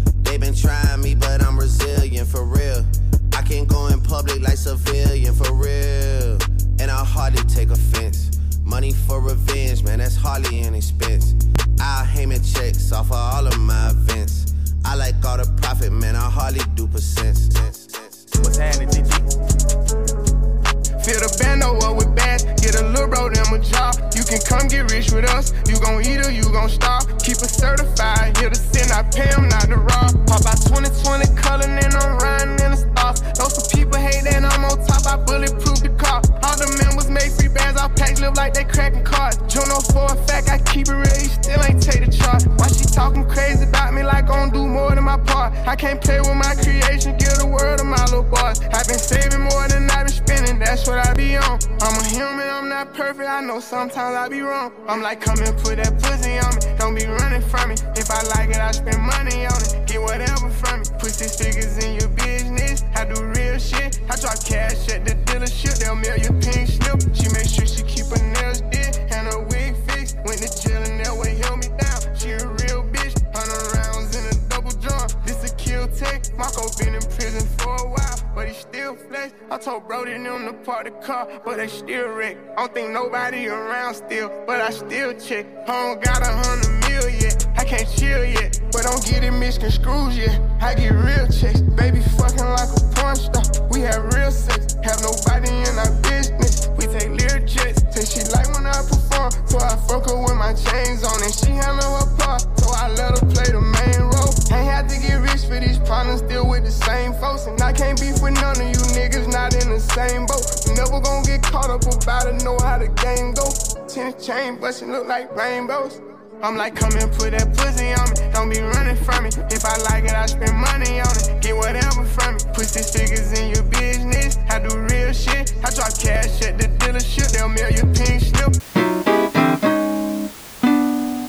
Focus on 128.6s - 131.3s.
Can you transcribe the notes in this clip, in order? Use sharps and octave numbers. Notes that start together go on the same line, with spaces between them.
F#3 D#4 F4 E5
G#3 B3 C#4 E4 G4 G#4
D3 E3 G3 C4
G#3 C#4 D#4
B3 D4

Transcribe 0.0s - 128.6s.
They been trying me, but I'm resilient for real. I can't go in public like civilian for real. And I hardly take offense. Money for revenge, man, that's hardly an expense. I'll Heyman checks off of all of my events. I like all the profit, man, I hardly do percents. What's happening, GG? Fill the bando up with bags, bro them a job. You can come get rich with us, you gon' eat or you gon' starve. Keep it certified, here to sin, I pay them not to rob. Pop out 2020 color, and I'm riding in the stars. Those some people hate that I'm on top, I bulletproof the car. All the members make free bands, I pack live like they cracking cards. Juno oh for a fact, I keep it real, you still ain't take the chart. Why she talking crazy about me like I do more than my part? I can't play with my creation, give the world to my little boss. I've been saving more than I've been spending, that's what I be on. I'm a human, I'm not perfect, I know sometimes I be wrong. I'm like, come and put that pussy on me, don't be running from me. If I like it, I spend money on it, get whatever from me. Put six figures in your business, I do real shit. I drop cash at the dealership, they'll mail you pink slip. She make sure she keep her nails did and her wig fixed. Went to jail and that way held me down. She a real bitch, hundred rounds in a double drum. This a kill tech. Marco been in prison for a while, but he still flex. I told Brody them to park the car, but they still wreck. I don't think nobody around still, but I still check. Home got a hundred mil yet, I can't chill yet. But don't get it misconstrued yet. I get real checks, baby fucking like a porn star. We have real sex, have nobody in our business. We take Lear jets, say she like when I perform, so I fuck her with my chains on, and she handle her part, so I let her play the main role. Ain't had to get rich for these partners, still with the same folks, and I can't beef with none of you niggas not in the same boat. Never gon' get caught up about it, know how the game go. Ten chain bustin' look like rainbows. I'm like, come and put that pussy on me. Don't be running from me. If I like it, I spend money on it. Get whatever from me. Put six figures in your business. I do real shit. I drop cash at the dealership. They'll mail you pink slip.